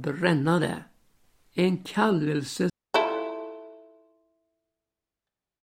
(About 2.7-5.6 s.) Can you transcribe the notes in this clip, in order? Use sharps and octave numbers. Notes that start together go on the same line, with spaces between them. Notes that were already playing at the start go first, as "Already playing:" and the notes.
E4 F4 A4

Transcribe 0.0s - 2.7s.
bränna det. En kallelse